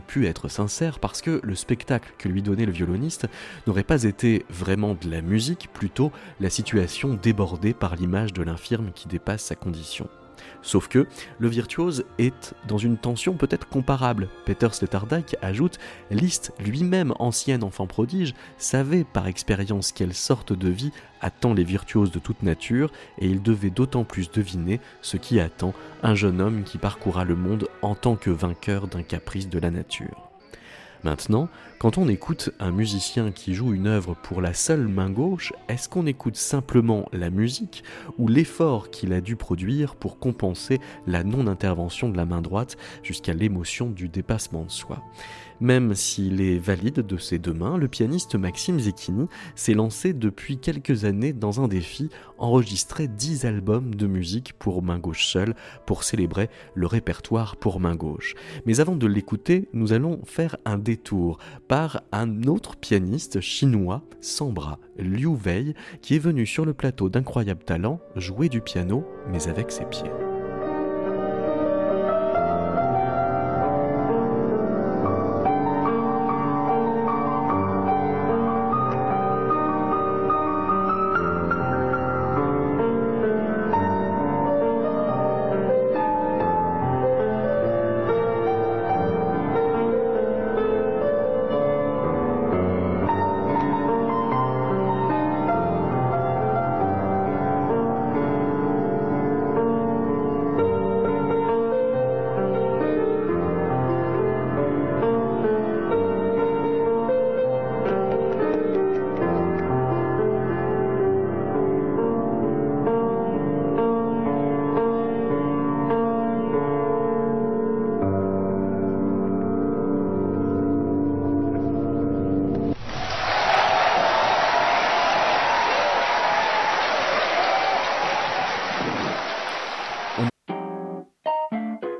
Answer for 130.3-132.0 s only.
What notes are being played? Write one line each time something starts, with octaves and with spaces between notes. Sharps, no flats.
F2 F#3 G3 D#4 G4 G5
D#5 A#5
A3 D4 E5 F5
F4 G#4 B4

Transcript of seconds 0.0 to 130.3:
pu être sincère parce que le spectacle que lui donnait le violoniste n'aurait pas été vraiment de la musique, plutôt la situation débordée par l'image de l'infirme qui dépasse sa condition. Sauf que le virtuose est dans une tension peut-être comparable. Peter Sloterdijk ajoute Liszt, lui-même ancien enfant prodige, savait par expérience quelle sorte de vie attend les virtuoses de toute nature, et il devait d'autant plus deviner ce qui attend un jeune homme qui parcourra le monde en tant que vainqueur d'un caprice de la nature. Maintenant, quand on écoute un musicien qui joue une œuvre pour la seule main gauche, est-ce qu'on écoute simplement la musique ou l'effort qu'il a dû produire pour compenser la non-intervention de la main droite jusqu'à l'émotion du dépassement de soi? Même s'il est valide de ses deux mains, le pianiste Maxime Zecchini s'est lancé depuis quelques années dans un défi, enregistrer 10 albums de musique pour main gauche seule pour célébrer le répertoire pour main gauche. Mais avant de l'écouter, nous allons faire un détour par un autre pianiste chinois sans bras, Liu Wei, qui est venu sur le plateau d'incroyable talent jouer du piano mais avec ses pieds. On